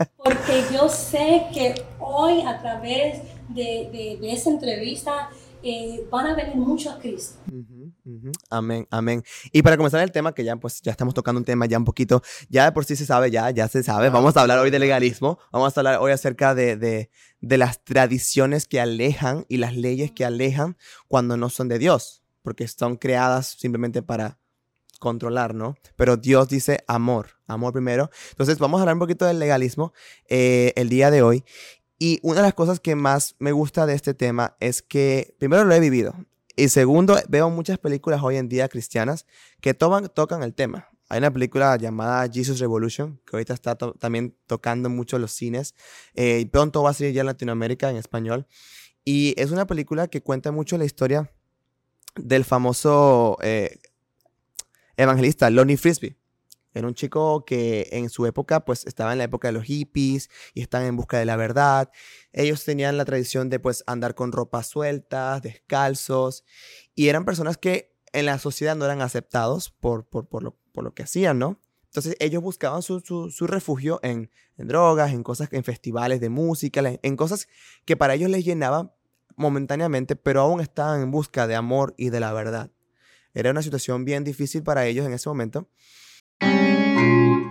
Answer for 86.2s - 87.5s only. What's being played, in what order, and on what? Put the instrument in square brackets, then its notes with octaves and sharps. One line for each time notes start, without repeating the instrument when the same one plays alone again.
[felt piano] C3 G3 [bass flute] G#3 [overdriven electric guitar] C#4
[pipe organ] B2 F4 [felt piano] A#5 C7 D7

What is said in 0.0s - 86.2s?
porque yo sé que hoy a través de, de, de esa entrevista eh, van a venir mucho a Cristo. Amén, amén. Y para comenzar el tema, que ya pues ya estamos tocando un tema ya un poquito, ya de por sí se sabe, ya, ya se sabe, vamos a hablar hoy de legalismo, vamos a hablar hoy acerca de, de, de las tradiciones que alejan y las leyes que alejan cuando no son de Dios, porque son creadas simplemente para controlar, ¿no? Pero Dios dice amor, amor primero. Entonces vamos a hablar un poquito del legalismo eh, el día de hoy. Y una de las cosas que más me gusta de este tema es que, primero, lo he vivido. Y segundo, veo muchas películas hoy en día cristianas que tocan el tema. Hay una película llamada Jesus Revolution, que ahorita está también tocando mucho los cines. Eh, y pronto va a salir ya en Latinoamérica en español. Y es una película que cuenta mucho la historia del famoso eh, evangelista Lonnie Frisbee. Era un chico que en su época, pues estaba en la época de los hippies y estaban en busca de la verdad. Ellos tenían la tradición de pues andar con ropa sueltas, descalzos, y eran personas que en la sociedad no eran aceptados por, por, por, lo, por lo, que hacían, ¿no? Entonces ellos buscaban su, su, su refugio en, en, drogas, en cosas, en festivales de música, en cosas que para ellos les llenaban momentáneamente, pero aún estaban en busca de amor y de la verdad. Era una situación bien difícil para ellos en ese momento.